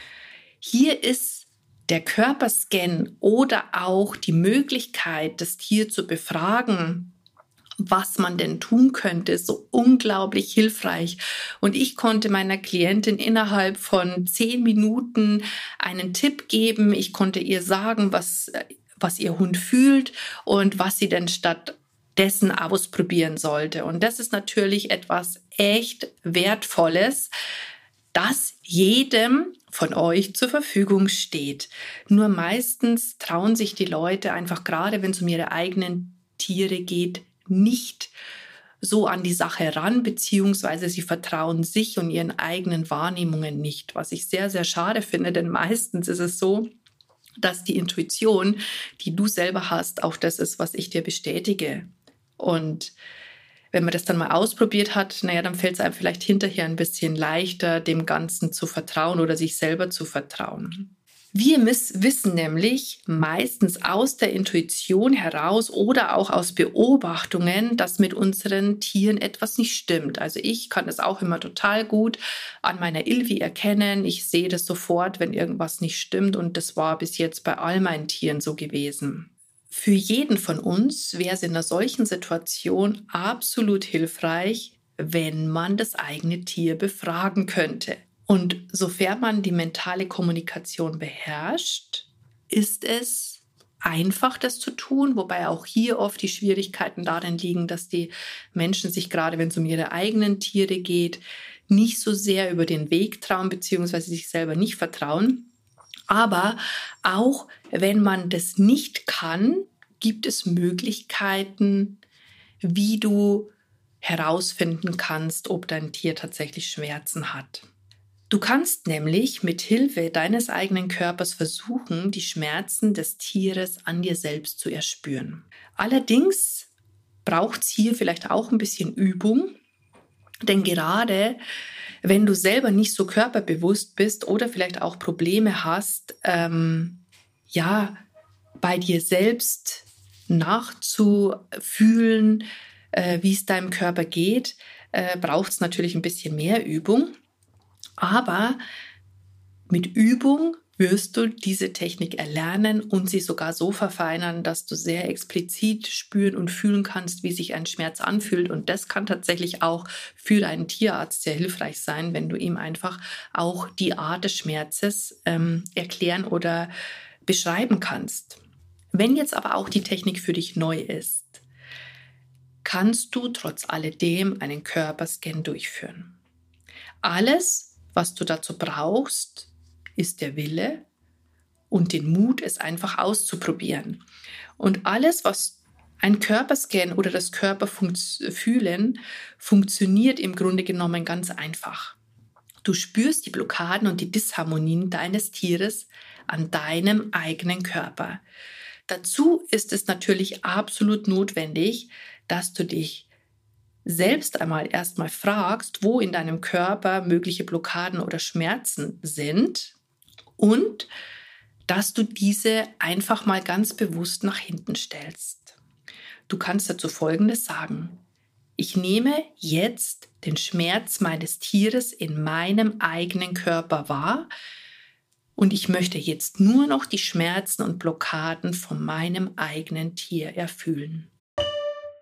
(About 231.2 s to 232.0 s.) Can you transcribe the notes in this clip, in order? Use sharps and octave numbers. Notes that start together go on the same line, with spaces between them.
D5 F#7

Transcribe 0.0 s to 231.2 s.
Hier ist der Körperscan oder auch die Möglichkeit, das Tier zu befragen, was man denn tun könnte, so unglaublich hilfreich. Und ich konnte meiner Klientin innerhalb von zehn Minuten einen Tipp geben. Ich konnte ihr sagen, was, was ihr Hund fühlt und was sie denn stattdessen ausprobieren sollte. Und das ist natürlich etwas echt Wertvolles, das jedem von euch zur Verfügung steht. Nur meistens trauen sich die Leute einfach gerade, wenn es um ihre eigenen Tiere geht, nicht so an die Sache ran, beziehungsweise sie vertrauen sich und ihren eigenen Wahrnehmungen nicht, was ich sehr, sehr schade finde, denn meistens ist es so, dass die Intuition, die du selber hast, auch das ist, was ich dir bestätige. Und wenn man das dann mal ausprobiert hat, naja, dann fällt es einem vielleicht hinterher ein bisschen leichter, dem Ganzen zu vertrauen oder sich selber zu vertrauen. Wir wissen nämlich meistens aus der Intuition heraus oder auch aus Beobachtungen, dass mit unseren Tieren etwas nicht stimmt. Also ich kann das auch immer total gut an meiner Ilvi erkennen. Ich sehe das sofort, wenn irgendwas nicht stimmt und das war bis jetzt bei all meinen Tieren so gewesen. Für jeden von uns wäre es in einer solchen Situation absolut hilfreich, wenn man das eigene Tier befragen könnte. Und sofern man die mentale Kommunikation beherrscht, ist es einfach, das zu tun, wobei auch hier oft die Schwierigkeiten darin liegen, dass die Menschen sich gerade, wenn es um ihre eigenen Tiere geht, nicht so sehr über den Weg trauen, beziehungsweise sich selber nicht vertrauen. Aber auch wenn man das nicht kann, gibt es Möglichkeiten, wie du herausfinden kannst, ob dein Tier tatsächlich Schmerzen hat. Du kannst nämlich mit Hilfe deines eigenen Körpers versuchen, die Schmerzen des Tieres an dir selbst zu erspüren. Allerdings braucht es hier vielleicht auch ein bisschen Übung, denn gerade wenn du selber nicht so körperbewusst bist oder vielleicht auch Probleme hast, ähm, ja, bei dir selbst nachzufühlen, äh, wie es deinem Körper geht, äh, braucht es natürlich ein bisschen mehr Übung. Aber mit Übung wirst du diese Technik erlernen und sie sogar so verfeinern, dass du sehr explizit spüren und fühlen kannst, wie sich ein Schmerz anfühlt. Und das kann tatsächlich auch für einen Tierarzt sehr hilfreich sein, wenn du ihm einfach auch die Art des Schmerzes ähm, erklären oder beschreiben kannst. Wenn jetzt aber auch die Technik für dich neu ist, kannst du trotz alledem einen Körperscan durchführen. Alles, was du dazu brauchst, ist der Wille und den Mut, es einfach auszuprobieren. Und alles, was ein Körperscan oder das Körperfühlen funktioniert im Grunde genommen ganz einfach. Du spürst die Blockaden und die Disharmonien deines Tieres an deinem eigenen Körper. Dazu ist es natürlich absolut notwendig, dass du dich selbst einmal erstmal fragst, wo in deinem Körper mögliche Blockaden oder Schmerzen sind und dass du diese einfach mal ganz bewusst nach hinten stellst. Du kannst dazu Folgendes sagen. Ich nehme jetzt den Schmerz meines Tieres in meinem eigenen Körper wahr und ich möchte jetzt nur noch die Schmerzen und Blockaden von meinem eigenen Tier erfüllen